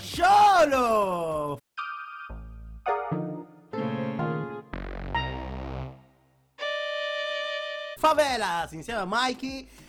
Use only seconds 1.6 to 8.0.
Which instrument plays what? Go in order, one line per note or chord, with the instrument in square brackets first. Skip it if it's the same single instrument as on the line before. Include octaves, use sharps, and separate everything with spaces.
[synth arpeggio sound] D6 D#6 F6 G6 D#7
A1
G#4 A#4 D5 F5 F#5 D#6
D3 D#3 F3 D#4
[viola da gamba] A#2 C#3 [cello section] A3 C#4 C5 [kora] A4
[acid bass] D#3 [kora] F4 [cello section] G#4
[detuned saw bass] F#1
[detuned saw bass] C2 [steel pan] A#5
[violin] D5 D#5